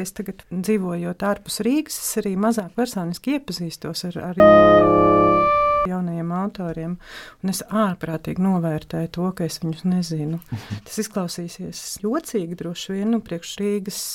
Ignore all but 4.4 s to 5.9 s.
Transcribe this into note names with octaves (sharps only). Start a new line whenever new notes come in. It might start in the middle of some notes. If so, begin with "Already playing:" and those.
Already playing: G#2 F3 G#3 D#5
D5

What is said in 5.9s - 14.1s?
jaunajiem autoriem, un es ārprātīgi novērtēju to, ka es viņus nezinu. Tas izklausīsies jocīgi droši vien, nu, priekš Rīgas